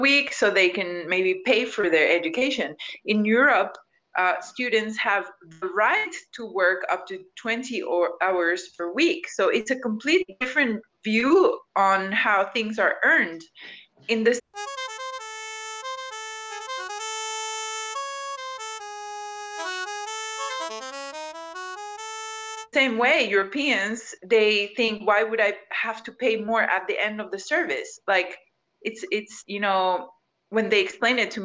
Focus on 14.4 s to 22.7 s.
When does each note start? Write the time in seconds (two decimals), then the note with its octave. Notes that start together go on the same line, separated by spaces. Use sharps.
14.56 G#4
14.66 C#5
14.77 C5
14.88 A4
14.98 C5
15.12 C5
15.19 A4
15.83 C5
15.97 C5
16.11 A4
16.51 G#4
16.60 A4
16.68 C5
16.79 F#4
16.89 G#4
16.99 A4
17.95 C#5
18.37 C5
18.59 A4
18.80 G#4
19.58 E4
19.64 F#4
19.86 G#4
20.07 A4
20.39 C#5
20.49 C5
20.60 E4
20.70 A3
20.80 C4
20.92 C#4
21.13 D#4
21.33 E4
21.54 F#4
21.76 G#4
21.98 A4
22.56 A4